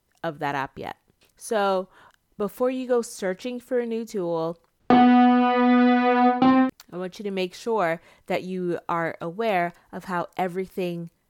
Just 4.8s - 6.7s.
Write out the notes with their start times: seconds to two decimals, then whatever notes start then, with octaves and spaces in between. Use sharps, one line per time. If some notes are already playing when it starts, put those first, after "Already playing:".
4.90 B3
6.42 C4